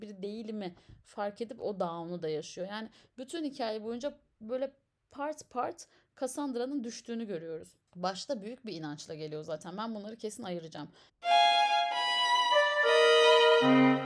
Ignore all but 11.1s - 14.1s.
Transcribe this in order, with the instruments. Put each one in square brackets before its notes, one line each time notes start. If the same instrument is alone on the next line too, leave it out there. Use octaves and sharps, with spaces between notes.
[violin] F5 G#5
B5
[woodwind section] D5
[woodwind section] A#4 [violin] D#5 B5
[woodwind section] C#3 C4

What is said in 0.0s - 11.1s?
biri değil mi fark edip o down'u da yaşıyor. Yani bütün hikaye boyunca böyle part part Cassandra'nın düştüğünü görüyoruz. Başta büyük bir inançla geliyor zaten. Ben bunları kesin ayıracağım.